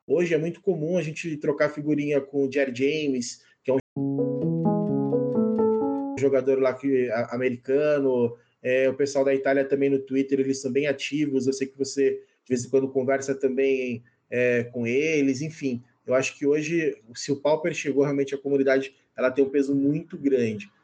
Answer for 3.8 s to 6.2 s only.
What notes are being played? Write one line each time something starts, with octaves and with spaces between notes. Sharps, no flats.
C#3
B3
E3
G#3
C#3
B3
A3
A4
C#4